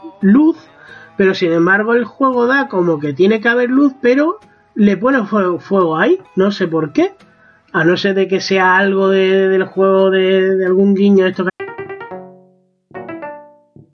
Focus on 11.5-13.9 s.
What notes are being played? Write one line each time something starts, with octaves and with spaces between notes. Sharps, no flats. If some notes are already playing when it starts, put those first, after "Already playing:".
G4
A#4
G4
G4
A#4
C#3 F#3
A#2 F#3 F#4
E4
D4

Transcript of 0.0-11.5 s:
luz, pero sin embargo el juego da como que tiene que haber luz, pero le pone fuego, ahí, no sé por qué. A no ser de que sea algo de, del juego de, algún guiño esto que